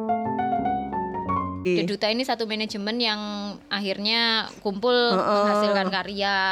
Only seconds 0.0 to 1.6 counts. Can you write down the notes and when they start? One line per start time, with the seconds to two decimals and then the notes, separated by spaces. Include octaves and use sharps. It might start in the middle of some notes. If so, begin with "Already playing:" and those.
Already playing: A3
0.09 F5
0.25 C3 A5
0.39 F#5
0.52 F5
0.58 C#2
0.65 F#5
0.92 F#3 A5
1.14 A#5
1.25 F#2 C#6
1.36 C6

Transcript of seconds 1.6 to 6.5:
The Duta ini satu manajemen yang akhirnya kumpul menghasilkan karya